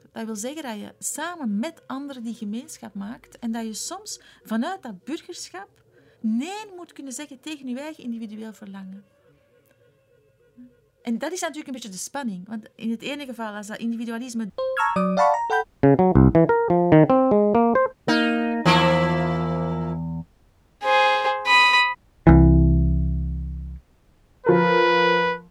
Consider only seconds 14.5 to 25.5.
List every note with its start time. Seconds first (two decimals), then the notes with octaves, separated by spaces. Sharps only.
14.58 C5
14.77 A5 A#5 C#6 E6 F6 G#6
14.96 F#3 D5 D6 D#6
15.17 D5 F5 F#5 A5 B5 C#6
15.34 A#5
15.50 A4 F#5 G5 B5 G6
15.83 C#3
15.99 F#3
16.15 C2
16.35 E3
16.49 A#4
16.70 F3
16.92 D#3
17.10 C4
17.31 G#3
17.55 A#3
17.75 C5
18.08 A#3 D#4
18.66 E2 F3 A#3 E4
20.84 G#4 C5
21.46 B5 D#6
22.27 C2 E3
24.46 F3 A#4 B4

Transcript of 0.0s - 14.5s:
Dat wil zeggen dat je samen met anderen die gemeenschap maakt en dat je soms vanuit dat burgerschap nee moet kunnen zeggen tegen je eigen individueel verlangen. En dat is natuurlijk een beetje de spanning. Want in het ene geval, als dat individualisme